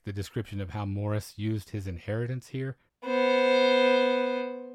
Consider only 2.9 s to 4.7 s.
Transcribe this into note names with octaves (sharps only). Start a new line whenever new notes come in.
B3 C5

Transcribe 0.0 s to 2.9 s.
the description of how Morris used his inheritance here.